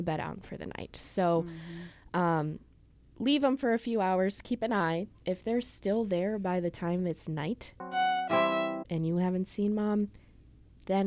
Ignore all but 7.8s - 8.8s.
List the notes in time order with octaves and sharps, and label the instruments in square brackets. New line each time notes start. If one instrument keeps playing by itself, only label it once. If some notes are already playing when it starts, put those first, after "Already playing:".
Already playing: [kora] F#3 C4 F#4
[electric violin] F#5
[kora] E3 G3 C4 E4 [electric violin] E5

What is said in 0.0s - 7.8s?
bed out for the night. So, um, leave them for a few hours. Keep an eye. If they're still there by the time it's night